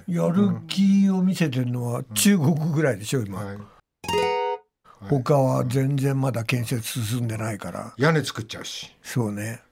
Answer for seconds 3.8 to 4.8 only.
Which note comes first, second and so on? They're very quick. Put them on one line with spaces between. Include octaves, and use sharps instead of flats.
G#5 A#5 G#4 B4 F#5